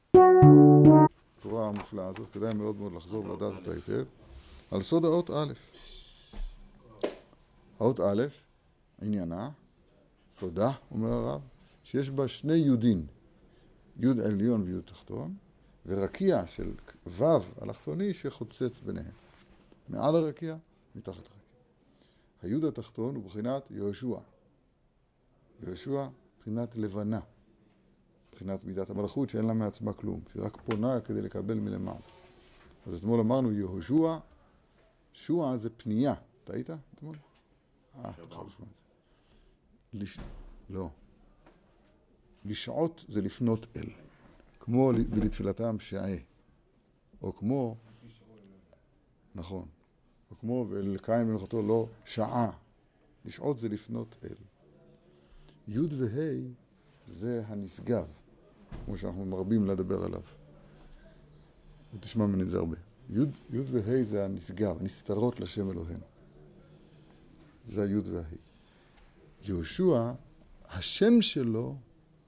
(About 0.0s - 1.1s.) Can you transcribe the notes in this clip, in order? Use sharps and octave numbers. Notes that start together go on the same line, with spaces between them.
F#4
D3
D#4